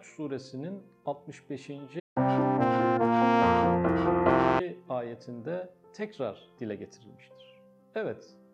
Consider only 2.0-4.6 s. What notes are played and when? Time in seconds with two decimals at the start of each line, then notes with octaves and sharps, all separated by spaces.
2.17 C3 G3
2.38 D4
2.58 A#2 C4
2.79 F4
3.00 A#2 A#3
3.21 C4
3.42 F2
3.63 F3
3.84 C2
4.06 F3
4.26 C2 C3